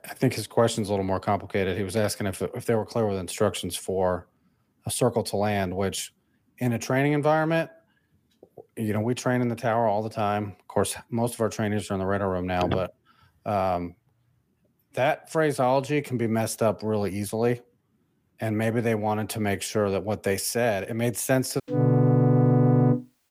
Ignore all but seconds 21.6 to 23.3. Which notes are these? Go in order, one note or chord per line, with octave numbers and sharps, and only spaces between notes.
B2 D3 B3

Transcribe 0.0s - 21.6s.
I think his question's a little more complicated. He was asking if if they were clear with instructions for a circle to land, which in a training environment, you know, we train in the tower all the time. Of course, most of our trainers are in the radar room now, but um, that phraseology can be messed up really easily. And maybe they wanted to make sure that what they said it made sense to